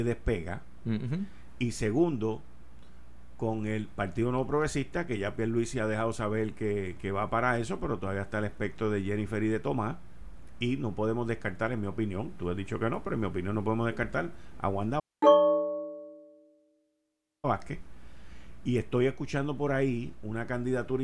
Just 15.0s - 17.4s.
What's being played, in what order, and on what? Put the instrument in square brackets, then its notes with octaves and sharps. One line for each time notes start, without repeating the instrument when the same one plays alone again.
[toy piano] D#4 A4 D5 C#6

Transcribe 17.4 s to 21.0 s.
Vázquez. Y estoy escuchando por ahí una candidatura